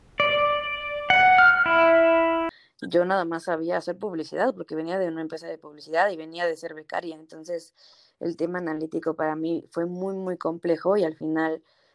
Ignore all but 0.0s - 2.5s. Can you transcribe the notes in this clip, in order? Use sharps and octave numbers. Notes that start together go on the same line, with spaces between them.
D5
F#5
F6
E4